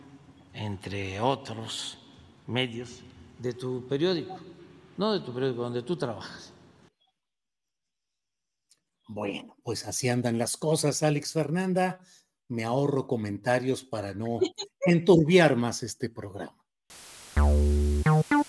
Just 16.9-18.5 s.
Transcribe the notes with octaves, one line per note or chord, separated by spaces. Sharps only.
D2
D#3
D4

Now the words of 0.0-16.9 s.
entre otros medios, de tu periódico, no de tu periódico, donde tú trabajas. Bueno, pues así andan las cosas, Alex Fernanda. me ahorro comentarios para no enturbiar más este programa.